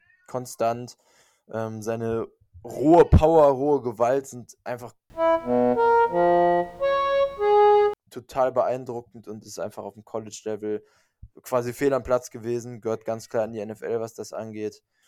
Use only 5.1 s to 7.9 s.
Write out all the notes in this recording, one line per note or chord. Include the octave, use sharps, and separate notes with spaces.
E4
B2
A#4
F3
C#5
G#4